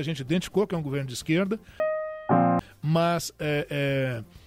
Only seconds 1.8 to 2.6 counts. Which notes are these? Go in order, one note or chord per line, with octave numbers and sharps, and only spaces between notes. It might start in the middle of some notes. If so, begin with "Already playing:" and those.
Already playing: D#5
A#2 F3 C4